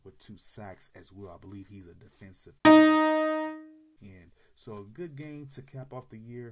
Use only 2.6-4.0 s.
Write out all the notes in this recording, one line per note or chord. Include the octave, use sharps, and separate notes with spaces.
D#4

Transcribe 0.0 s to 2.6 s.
with two sacks as well. I believe he's a defensive